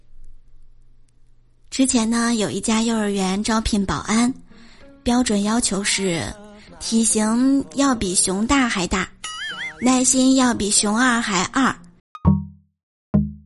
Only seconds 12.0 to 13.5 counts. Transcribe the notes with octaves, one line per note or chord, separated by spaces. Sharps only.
D#6
F2 D#3 G3 A#5 C#6
D#2 D#3 G#3